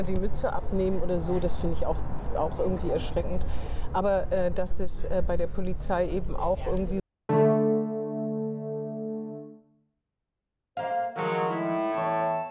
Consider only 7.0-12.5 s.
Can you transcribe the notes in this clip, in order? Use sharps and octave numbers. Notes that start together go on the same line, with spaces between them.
D3 A3
A#3 C5 F5
D#3 F3 F#3 G#3 A#4
A2 E4
E2 C#5 A5